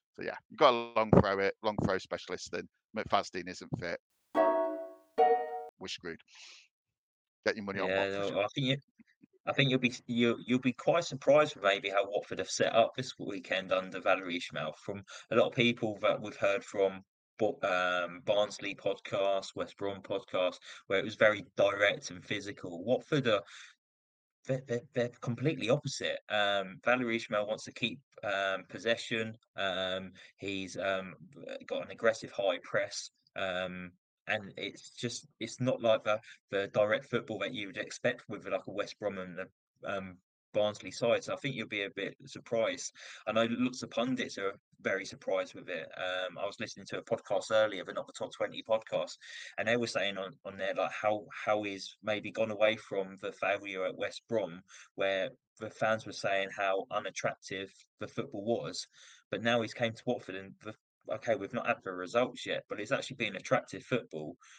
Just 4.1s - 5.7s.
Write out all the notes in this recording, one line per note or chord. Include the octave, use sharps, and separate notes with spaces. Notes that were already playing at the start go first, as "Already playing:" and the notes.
D#4 F#4 C#5 E5
A#4 D#5 F#5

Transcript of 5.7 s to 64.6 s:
We're screwed. Get your money yeah, on Watford. I think you, I think you'll be you you'll be quite surprised maybe how Watford have set up this weekend under Valérien Ismaël. From a lot of people that we've heard from um, Barnsley podcast, West Brom podcast, where it was very direct and physical. Watford are they're, they're, they're completely opposite. Um, Valérien Ismaël wants to keep um, possession. Um, he's um, got an aggressive high press. Um, and it's just it's not like the the direct football that you would expect with like a West Brom and a um, Barnsley side. So I think you'll be a bit surprised. I know lots of pundits are very surprised with it. Um, I was listening to a podcast earlier, but not the top 20 podcast, and they were saying on, on there like how how he's maybe gone away from the failure at West Brom, where the fans were saying how unattractive the football was. But now he's came to Watford and the, okay, we've not had the results yet, but it's actually been attractive football,